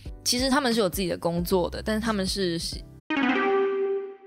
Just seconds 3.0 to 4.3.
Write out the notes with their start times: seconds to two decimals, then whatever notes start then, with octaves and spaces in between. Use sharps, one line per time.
3.10 D#4
3.16 C#4
3.23 B3
3.29 C4
3.35 G4